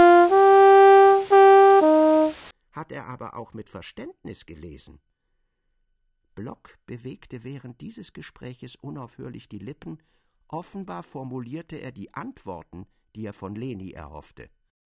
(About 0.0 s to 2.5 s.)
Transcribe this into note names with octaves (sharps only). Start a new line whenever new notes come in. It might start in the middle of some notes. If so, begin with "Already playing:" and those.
Already playing: F4
G4
G4
D#4